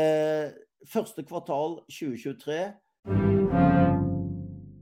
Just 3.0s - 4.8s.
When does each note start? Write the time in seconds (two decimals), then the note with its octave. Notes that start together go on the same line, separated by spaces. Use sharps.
3.08 G#1 G2 E3 G3
3.48 G1 F2 C#3 F3